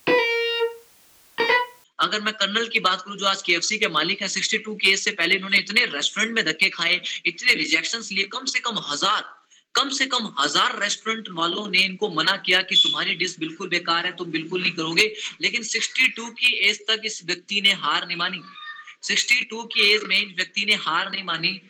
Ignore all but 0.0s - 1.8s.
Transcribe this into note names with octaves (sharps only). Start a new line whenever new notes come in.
B4
A#4
A#4
B4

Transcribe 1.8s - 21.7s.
अगर मैं कर्नल की बात करूँ, जो आज के के मालिक है 62 के एज से पहले इन्होंने इतने रेस्टोरेंट में धक्के खाए, इतने रिजेक्शन लिए, कम से कम हज़ार, कम से कम हज़ार रेस्टोरेंट वालों ने इनको मना किया कि तुम्हारी डिश बिल्कुल बेकार है, तुम बिल्कुल नहीं करोगे। लेकिन 62 की एज तक इस व्यक्ति ने हार नहीं मानी। 62 की एज में इस व्यक्ति ने हार नहीं मानी।